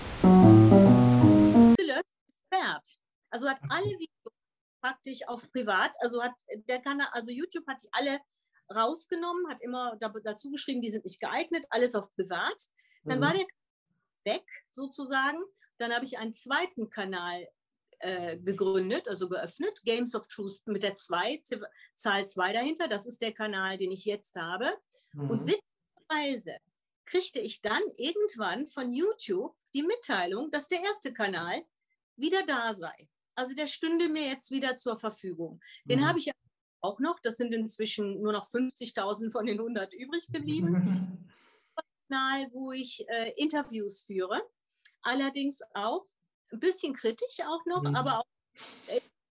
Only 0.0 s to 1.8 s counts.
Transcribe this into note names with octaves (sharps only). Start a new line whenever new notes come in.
F#3
A2
G3
B2
G#2
A#3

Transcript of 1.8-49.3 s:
gelöscht, gesperrt. Also hat alle Videos praktisch auf privat, also hat der Kanal, also YouTube hat die alle rausgenommen, hat immer dazu geschrieben, die sind nicht geeignet, alles auf privat. Dann mhm. war der weg sozusagen. Dann habe ich einen zweiten Kanal äh, gegründet, also geöffnet, Games of Truth mit der 2, Zahl 2 dahinter. Das ist der Kanal, den ich jetzt habe. Mhm. Und witzigerweise kriegte ich dann irgendwann von YouTube die Mitteilung, dass der erste Kanal wieder da sei. Also der stünde mir jetzt wieder zur Verfügung. Den mhm. habe ich auch noch. Das sind inzwischen nur noch 50.000 von den 100 übrig geblieben. Kanal, wo ich äh, Interviews führe. Allerdings auch ein bisschen kritisch auch noch, mhm. aber auch äh,